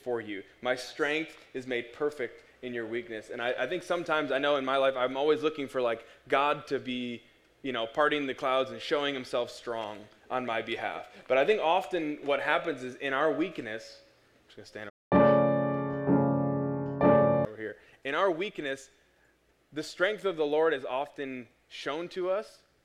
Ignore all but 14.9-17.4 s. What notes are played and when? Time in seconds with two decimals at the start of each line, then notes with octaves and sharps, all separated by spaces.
15.12 C#3 F3 A3 C#4 D5
16.07 C#3 F3 A3 C#4
17.01 C#3 F3 A3 C#4 D5